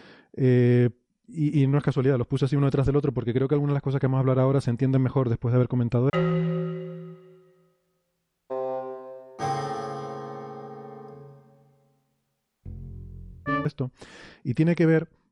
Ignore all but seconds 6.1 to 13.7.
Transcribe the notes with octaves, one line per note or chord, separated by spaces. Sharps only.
E3 F#4 C5
C3
A2 C#3 A#3 C4
F1
D3 C#4 A4 D5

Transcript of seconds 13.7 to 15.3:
esto. Y tiene que ver